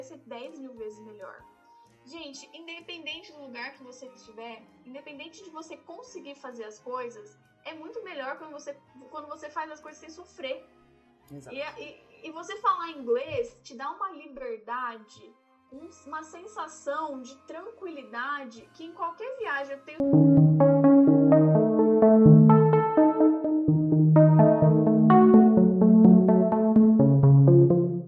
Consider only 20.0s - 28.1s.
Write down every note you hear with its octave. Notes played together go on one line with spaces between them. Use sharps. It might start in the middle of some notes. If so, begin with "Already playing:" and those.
Already playing: C#4
D#3
D#3
C#4
C#4
D#3
D#4
A3
A4
A3
D#3
A4
A4
D#4
D#4
D#4
D#3
D#3
D#4
A3
D#3
A3
F#4
A3
F#3
A3
F#3
A3
A3
A3
C#3
C#3
F3
F3